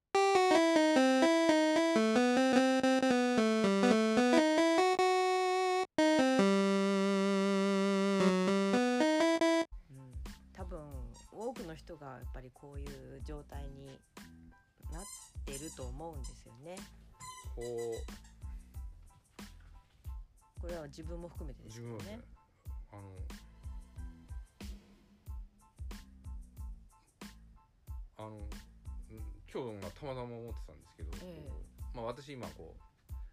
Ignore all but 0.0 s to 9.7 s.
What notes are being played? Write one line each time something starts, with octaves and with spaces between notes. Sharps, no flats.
G4
F#4
D#4
E4
D#4
C4
E4
D#4
E4
A3
B3
C4
B3
C4
C4
C4
B3
A3
G3
B3
A3
B3
E4
D#4
E4
F#4
F#4
D#4
C4
G3
F#3
G3
B3
D#4
E4
E4